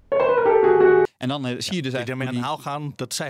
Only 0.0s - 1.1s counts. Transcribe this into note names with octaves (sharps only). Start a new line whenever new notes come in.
C#5
C5
B4
A#4
G4 A4
F#4 G#4
F#4 G#4